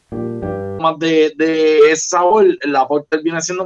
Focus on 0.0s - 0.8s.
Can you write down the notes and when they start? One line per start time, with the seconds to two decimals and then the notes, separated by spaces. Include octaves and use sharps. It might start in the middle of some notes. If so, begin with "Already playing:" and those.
0.12 A#2 G3 D4 G4
0.42 G2 G3 D4 G4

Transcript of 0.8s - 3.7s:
más de, de ese sabor, la Porter viene siendo